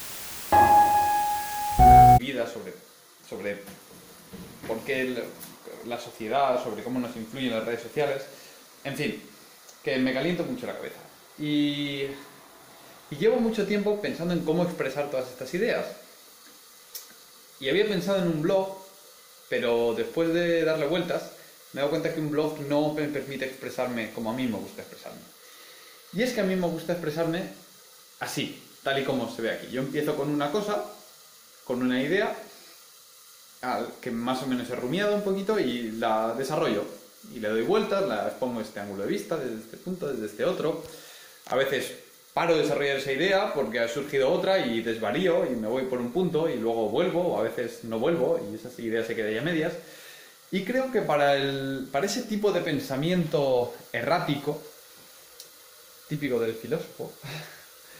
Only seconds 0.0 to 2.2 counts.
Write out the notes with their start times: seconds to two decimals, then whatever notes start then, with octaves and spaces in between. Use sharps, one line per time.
0.52 G#5
1.79 B1 F#5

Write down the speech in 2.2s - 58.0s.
vida, sobre, sobre por qué la sociedad, sobre cómo nos influyen las redes sociales. En fin, que me caliento mucho la cabeza. Y llevo mucho tiempo pensando en cómo expresar todas estas ideas. Y había pensado en un blog, pero después de darle vueltas, me he dado cuenta que un blog no me permite expresarme como a mí me gusta expresarme. Y es que a mí me gusta expresarme así, tal y como se ve aquí. Yo empiezo con una cosa, con una idea, que más o menos he rumiado un poquito y la desarrollo. Y le doy vueltas, la expongo este ángulo de vista, desde este punto, desde este otro. A veces paro de desarrollar esa idea porque ha surgido otra y desvarío y me voy por un punto y luego vuelvo, o a veces no vuelvo y esa idea se queda ya medias. Y creo que para, el, para ese tipo de pensamiento errático, típico del filósofo,